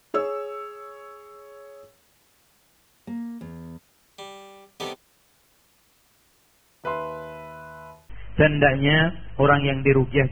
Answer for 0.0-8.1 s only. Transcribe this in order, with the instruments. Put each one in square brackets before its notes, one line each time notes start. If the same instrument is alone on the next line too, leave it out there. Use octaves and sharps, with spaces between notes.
[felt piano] G#4 C#5 E6
[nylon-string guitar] A#3
E2
[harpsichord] G3
C3 G3 B3 D#4 G4 A4
[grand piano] D#2 B4 E5 C6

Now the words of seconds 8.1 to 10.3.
Dan hendaknya orang yang dirukyah